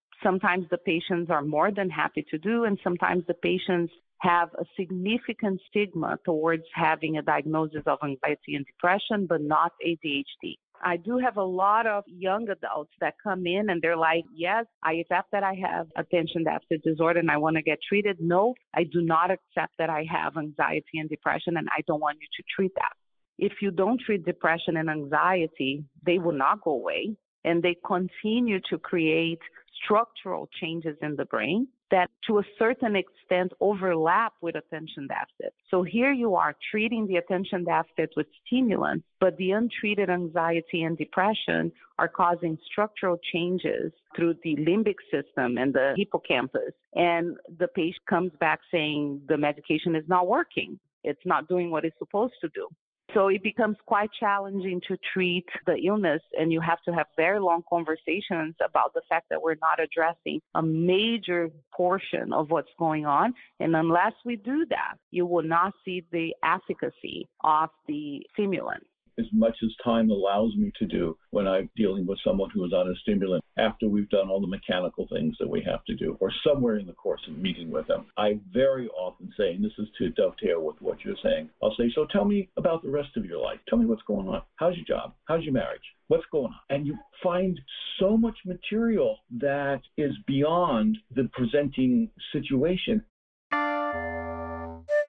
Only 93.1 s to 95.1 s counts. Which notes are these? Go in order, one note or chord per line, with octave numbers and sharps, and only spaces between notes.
D4 D5 F5
E2
D5